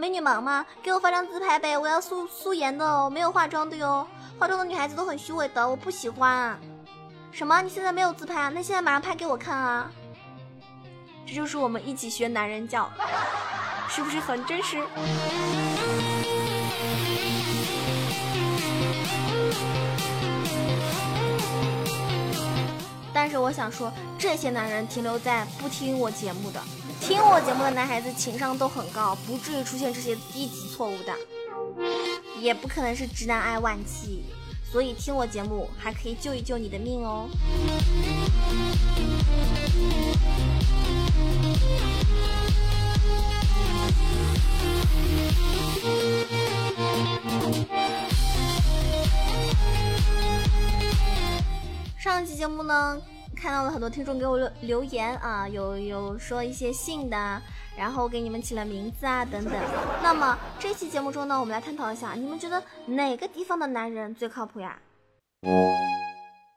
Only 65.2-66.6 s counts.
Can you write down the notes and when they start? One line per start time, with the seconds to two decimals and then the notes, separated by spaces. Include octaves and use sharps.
65.45 F#2 G#5